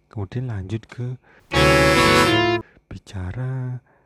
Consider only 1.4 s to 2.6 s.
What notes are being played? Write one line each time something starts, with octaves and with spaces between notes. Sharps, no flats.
D2 C3 E3 F#3 C#4
G1 A3 B3 C#5
A2 E4 F4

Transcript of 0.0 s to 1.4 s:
Kemudian lanjut ke